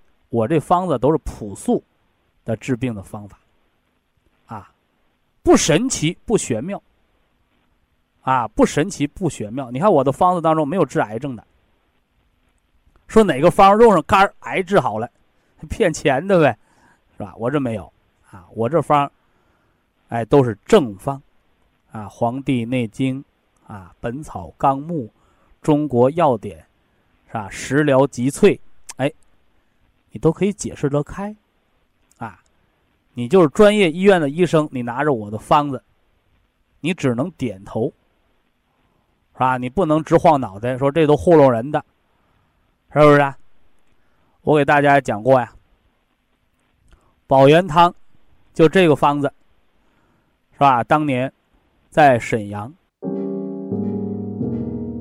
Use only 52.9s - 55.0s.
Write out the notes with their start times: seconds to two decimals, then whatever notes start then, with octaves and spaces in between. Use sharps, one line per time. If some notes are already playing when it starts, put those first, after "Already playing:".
53.02 E3 G3 C#4 G4 A#4
53.71 G#2 G3 A#3 C#4 G#4
54.40 E2 B2 A#3 D#4 G#4